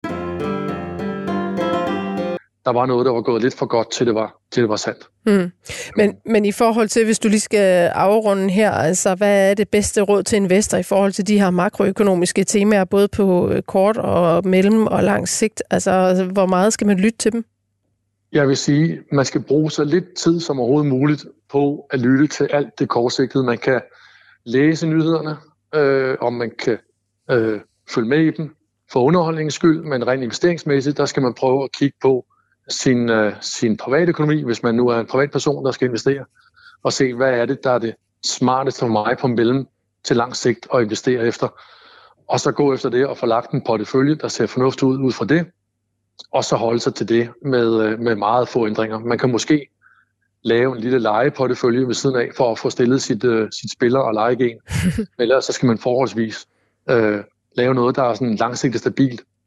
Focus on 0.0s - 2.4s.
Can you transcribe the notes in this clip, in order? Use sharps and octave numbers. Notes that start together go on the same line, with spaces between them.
E4
F2 F4
D3 G3
F2
D3 G3
G2 F4
F3 E4
F4
G2 G4
F3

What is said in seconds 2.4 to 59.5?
der var noget, der var gået lidt for godt, til det var, til det var sandt. Mm. Men, men i forhold til, hvis du lige skal afrunde her, altså hvad er det bedste råd til investor i forhold til de her makroøkonomiske temaer, både på øh, kort og mellem og lang sigt? Altså, hvor meget skal man lytte til dem? Jeg vil sige, man skal bruge så lidt tid som overhovedet muligt på at lytte til alt det kortsigtede. Man kan læse nyhederne, øh, og man kan øh, følge med i dem for underholdningens skyld, men rent investeringsmæssigt, der skal man prøve at kigge på, sin, uh, sin privatøkonomi, hvis man nu er en privatperson, der skal investere, og se, hvad er det, der er det smarteste for mig på mellem til lang sigt at investere efter. Og så gå efter det og få lagt en portefølje, der ser fornuftigt ud ud fra det, og så holde sig til det med, øh, med meget få ændringer. Man kan måske lave en lille legeportefølje ved siden af, for at få stillet sit, uh, sit spiller og legegen. Ellers så skal man forholdsvis uh, lave noget, der er sådan langsigtet stabilt,